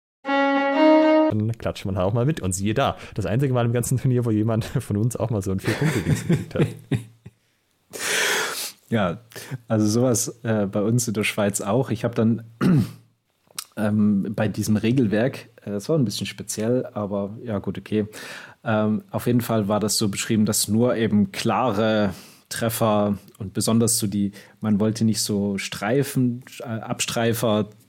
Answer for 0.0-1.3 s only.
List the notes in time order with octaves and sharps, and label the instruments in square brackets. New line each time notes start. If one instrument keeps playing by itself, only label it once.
[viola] C#4
D#4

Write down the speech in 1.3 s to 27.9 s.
dann klatscht man halt auch mal mit. Und siehe da, das einzige Mal im ganzen Turnier, wo jemand von uns auch mal so ein Vier-Punkte-Dings gekriegt hat. Ja, also sowas äh, bei uns in der Schweiz auch. Ich habe dann ähm, bei diesem Regelwerk, äh, das war ein bisschen speziell, aber ja gut, okay. Ähm, auf jeden Fall war das so beschrieben, dass nur eben klare Treffer und besonders so die, man wollte nicht so Streifen, äh, Abstreifer